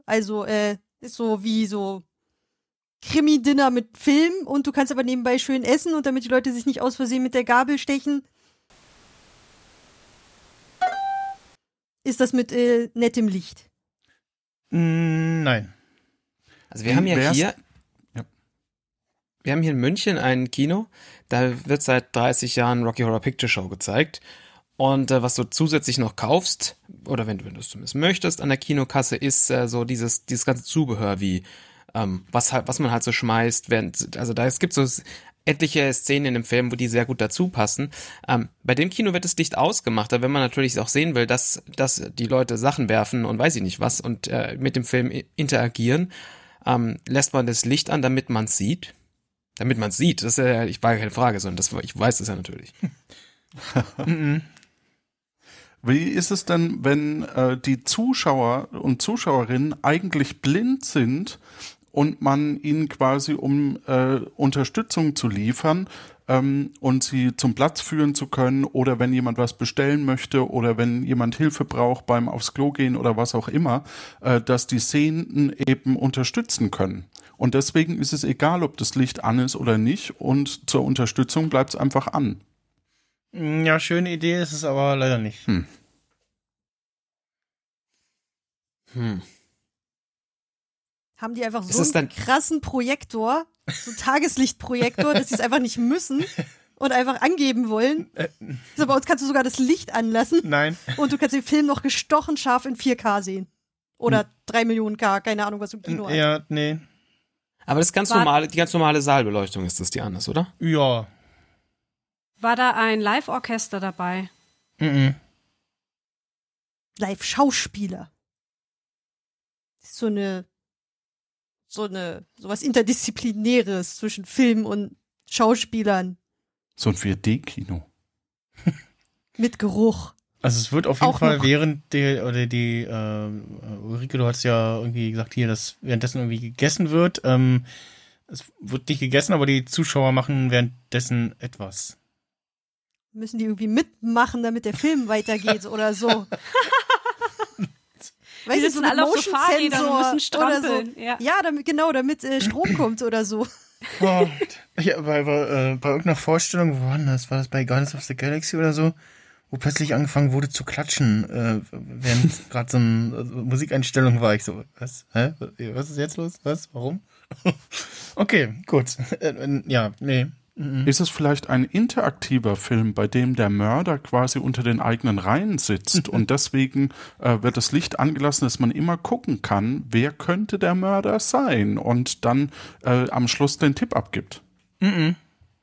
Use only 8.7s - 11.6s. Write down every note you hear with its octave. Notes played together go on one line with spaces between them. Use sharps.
F#4
F5
G5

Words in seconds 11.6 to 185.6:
ist das mit äh, nettem Licht. Mm, nein. Also wir haben ja hier, Ja. wir haben hier in München ein Kino, da wird seit 30 Jahren Rocky Horror Picture Show gezeigt. Und äh, was du zusätzlich noch kaufst, oder wenn du, wenn du es zumindest möchtest, an der Kinokasse, ist äh, so dieses, dieses ganze Zubehör wie ähm, was halt, was man halt so schmeißt, während, also da es gibt so etliche Szenen in dem Film, wo die sehr gut dazu passen. Ähm, bei dem Kino wird das Licht ausgemacht, aber wenn man natürlich auch sehen will, dass, dass die Leute Sachen werfen und weiß ich nicht was und äh, mit dem Film interagieren, ähm, lässt man das Licht an, damit man es sieht. Damit man es sieht, das ist ja, ich war ja keine Frage, sondern das, ich weiß es ja natürlich. Wie ist es denn, wenn äh, die Zuschauer und Zuschauerinnen eigentlich blind sind und man ihnen quasi, um äh, Unterstützung zu liefern ähm, und sie zum Platz führen zu können oder wenn jemand was bestellen möchte oder wenn jemand Hilfe braucht beim aufs Klo gehen oder was auch immer, äh, dass die Sehenden eben unterstützen können. Und deswegen ist es egal, ob das Licht an ist oder nicht und zur Unterstützung bleibt es einfach an. Ja, schöne Idee ist es aber leider nicht. Hm. Hm. Haben die einfach so einen krassen Projektor, so einen Tageslichtprojektor, dass sie es einfach nicht müssen und einfach angeben wollen. Äh. So, bei uns kannst du sogar das Licht anlassen Nein. und du kannst den Film noch gestochen scharf in 4K sehen. Oder 3 Millionen K, keine Ahnung, was du im Kino hast. Hm. Ja, nee. Aber das ist ganz War- normale, die ganz normale Saalbeleuchtung ist das, die anders, oder? Ja. War da ein Live-Orchester dabei? Mhm. Live-Schauspieler. Das ist so eine, so eine, sowas Interdisziplinäres zwischen Film und Schauspielern So ein 4D-Kino. mit Geruch. Also es wird auf jeden Auch Fall noch. während der, oder die, äh, Ulrike, du hast ja irgendwie gesagt hier, dass währenddessen irgendwie gegessen wird. Ähm, es wird nicht gegessen, aber die Zuschauer machen währenddessen etwas. Müssen die irgendwie mitmachen, damit der Film weitergeht oder so. Weißt Die du, sitzen alle auf so Fahrrädern müssen oder strampeln. So. Ja. Ja, damit, genau, damit äh, Strom kommt oder so. Oh, ja, bei, bei, äh, bei irgendeiner Vorstellung, wo war das? War das bei Guardians of the Galaxy oder so? Wo plötzlich angefangen wurde zu klatschen, äh, während gerade so eine äh, Musikeinstellung war. Ich so, was? Hä? Was ist jetzt los? Was? Warum? okay, gut. Äh, äh, ja, nee. Mhm. Ist es vielleicht ein interaktiver Film, bei dem der Mörder quasi unter den eigenen Reihen sitzt und deswegen äh, wird das Licht angelassen, dass man immer gucken kann, wer könnte der Mörder sein und dann äh, am Schluss den Tipp abgibt? Mhm.